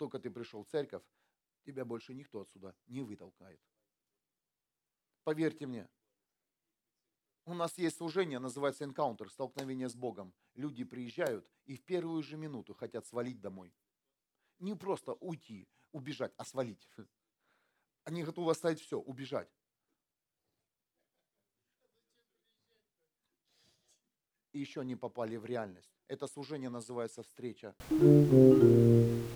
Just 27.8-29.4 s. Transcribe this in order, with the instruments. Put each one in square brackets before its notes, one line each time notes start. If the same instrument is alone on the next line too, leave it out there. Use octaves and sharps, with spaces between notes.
[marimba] D#4
[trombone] D3 [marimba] F4
[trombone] C3 [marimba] G4
[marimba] D#4
[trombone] A#2 [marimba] F4